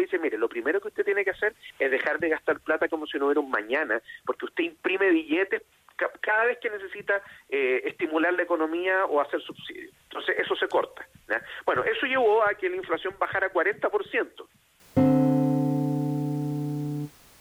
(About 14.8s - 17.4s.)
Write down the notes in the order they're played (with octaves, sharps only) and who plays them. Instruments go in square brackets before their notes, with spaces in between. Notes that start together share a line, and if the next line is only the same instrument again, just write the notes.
[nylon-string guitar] D3 C4